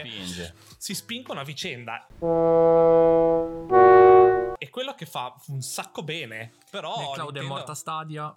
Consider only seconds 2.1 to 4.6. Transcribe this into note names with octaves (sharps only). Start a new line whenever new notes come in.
E3
A#2 F#4